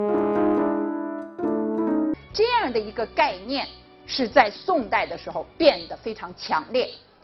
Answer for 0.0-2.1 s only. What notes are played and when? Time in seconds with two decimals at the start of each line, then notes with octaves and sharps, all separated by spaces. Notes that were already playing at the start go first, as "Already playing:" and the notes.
Already playing: G#3
0.08 F4
0.14 D4 E4
0.35 D#4 F4
0.57 D4 E4
1.39 F4
1.43 A3 D4 E4
1.78 E4
1.87 C#4 D#4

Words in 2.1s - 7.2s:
这样的一个概念，是在宋代的时候变得非常强烈。